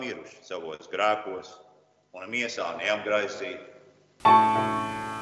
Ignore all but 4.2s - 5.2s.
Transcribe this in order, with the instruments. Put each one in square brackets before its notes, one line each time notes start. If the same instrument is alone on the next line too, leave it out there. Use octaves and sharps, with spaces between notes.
[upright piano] A2 A5 C#6
A2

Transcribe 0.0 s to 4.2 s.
miruši savos grēkos un miesā neapgraizīti,